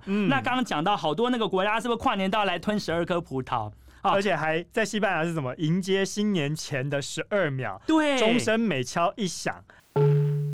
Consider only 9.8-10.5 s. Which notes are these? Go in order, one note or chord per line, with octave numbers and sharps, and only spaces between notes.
D3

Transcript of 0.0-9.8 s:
嗯、那刚刚讲到好多那个国家，是不是跨年到来吞十二颗葡萄？而且还在西班牙是什么？迎接新年前的十二秒，对，钟声每敲一响。